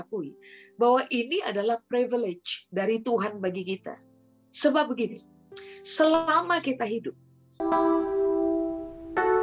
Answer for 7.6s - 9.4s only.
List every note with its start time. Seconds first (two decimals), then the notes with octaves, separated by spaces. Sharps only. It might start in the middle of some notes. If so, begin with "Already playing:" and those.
Already playing: E4 G4
7.72 E4 G4
9.17 F#4 A4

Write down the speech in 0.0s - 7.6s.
akui bahwa ini adalah privilege dari Tuhan bagi kita. Sebab begini, selama kita hidup,